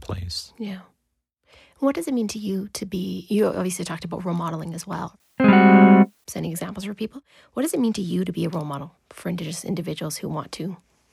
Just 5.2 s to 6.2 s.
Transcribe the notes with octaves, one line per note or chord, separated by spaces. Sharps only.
G3 G#3 C4 F#4